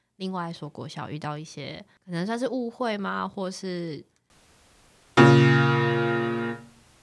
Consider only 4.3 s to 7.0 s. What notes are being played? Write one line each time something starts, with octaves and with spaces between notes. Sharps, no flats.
A#2 C#3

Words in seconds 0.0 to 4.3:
另外一所国小遇到一些可能算是误会吗，或是